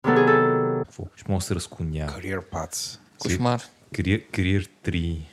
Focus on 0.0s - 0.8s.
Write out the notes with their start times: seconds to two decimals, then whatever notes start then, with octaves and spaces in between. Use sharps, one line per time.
0.04 C3 D#3 F#3 B3 A4
0.16 G#4
0.27 A4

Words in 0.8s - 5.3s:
какво. Ще мога да се разклонява. Career Paths. Кошмар. Career, Career 3,